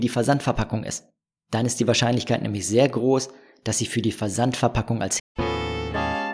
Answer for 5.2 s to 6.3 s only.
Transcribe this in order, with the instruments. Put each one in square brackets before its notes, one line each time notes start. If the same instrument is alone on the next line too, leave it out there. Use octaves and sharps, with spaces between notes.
[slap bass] D#2 A2 [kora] F3 B3 C#4 [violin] A4
[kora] G#3 G4 G#4 [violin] C#4 F5 [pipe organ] A5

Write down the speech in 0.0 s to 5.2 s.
die Versandverpackung ist, dann ist die Wahrscheinlichkeit nämlich sehr groß, dass Sie für die Versandverpackung als